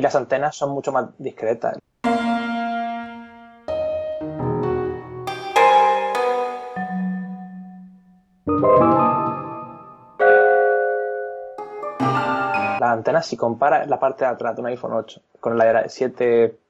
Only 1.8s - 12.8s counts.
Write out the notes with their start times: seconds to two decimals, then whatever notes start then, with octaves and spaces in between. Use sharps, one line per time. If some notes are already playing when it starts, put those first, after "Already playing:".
2.04 A#3 F5
3.68 D#5
4.21 D#3
4.39 E1
4.63 F#4
5.27 G4
5.56 G3 A#4 C5 G#5
6.15 B3
6.76 F#3
8.47 F#2 D4 A#4 D#6
8.62 G4 B4 C5 D#5 E5 C6
8.80 A#3 E4 G#5 D6 E6
8.96 A5 D#6
10.20 G#4 C5 D5 F5 F#5 F#6
11.58 G#4
11.82 D5
12.00 C3 A#3 G4 E5 G#5
12.15 A5 F6
12.54 G#2 D#7